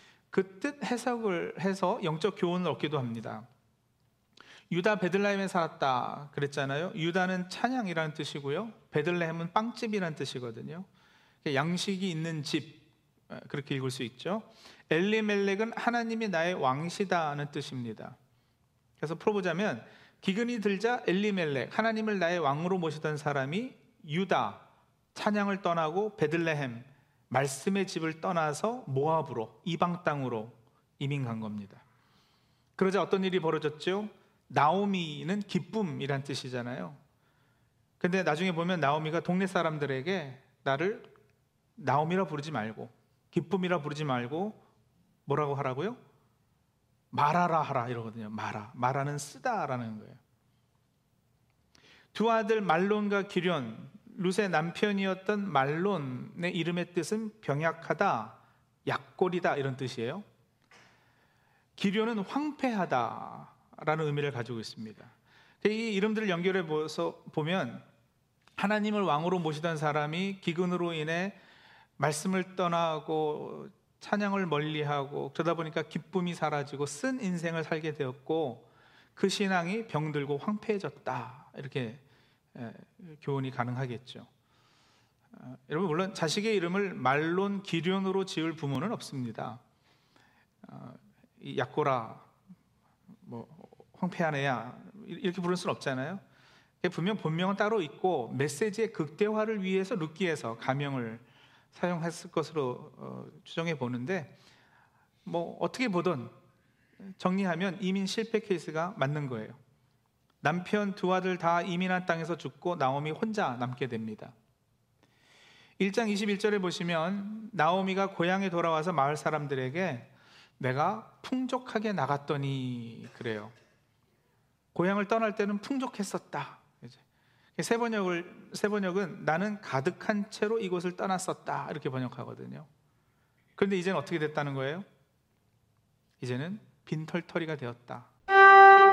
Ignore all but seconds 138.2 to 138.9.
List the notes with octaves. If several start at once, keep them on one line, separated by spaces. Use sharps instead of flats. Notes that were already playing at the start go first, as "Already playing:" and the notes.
G4